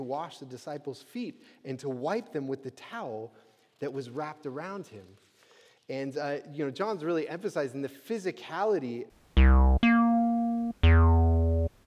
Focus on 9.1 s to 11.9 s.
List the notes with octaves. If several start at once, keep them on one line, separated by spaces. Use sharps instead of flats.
C2
A#3
E2